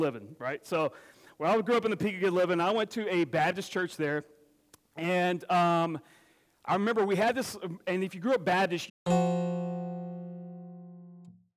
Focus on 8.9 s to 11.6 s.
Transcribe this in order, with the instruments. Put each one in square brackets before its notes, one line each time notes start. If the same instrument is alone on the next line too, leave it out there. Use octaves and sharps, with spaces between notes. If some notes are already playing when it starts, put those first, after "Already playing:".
[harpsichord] F3 F#4